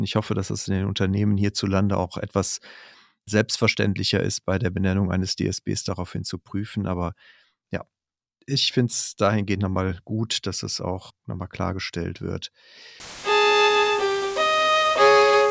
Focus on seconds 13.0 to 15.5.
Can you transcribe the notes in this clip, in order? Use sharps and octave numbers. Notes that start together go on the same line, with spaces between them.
G#4 A5
G4
D#5
G#4 C#5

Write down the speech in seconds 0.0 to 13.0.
Ich hoffe, dass es in den Unternehmen hierzulande auch etwas selbstverständlicher ist, bei der Benennung eines DSBs daraufhin zu prüfen. Aber ja, ich finde es dahingehend nochmal gut, dass es auch nochmal klargestellt wird,